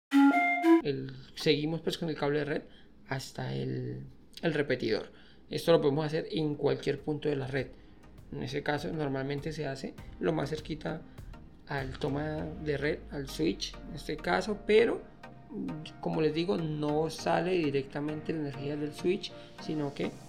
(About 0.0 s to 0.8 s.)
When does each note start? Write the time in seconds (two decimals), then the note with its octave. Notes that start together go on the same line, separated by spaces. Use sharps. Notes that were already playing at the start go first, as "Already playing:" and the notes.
0.12 C#4
0.32 F5
0.63 E4